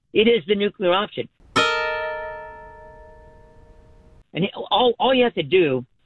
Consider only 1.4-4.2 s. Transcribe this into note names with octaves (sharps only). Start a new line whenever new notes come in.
A4 A#4 D#5